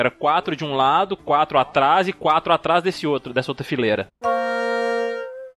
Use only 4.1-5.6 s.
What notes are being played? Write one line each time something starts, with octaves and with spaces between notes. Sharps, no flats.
A#3 A#4 C5 F5 C#6